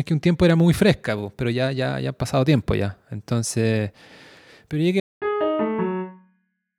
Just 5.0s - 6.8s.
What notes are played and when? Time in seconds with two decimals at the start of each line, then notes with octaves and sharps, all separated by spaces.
5.22 G#4
5.41 D#4
5.59 A3
5.78 F#3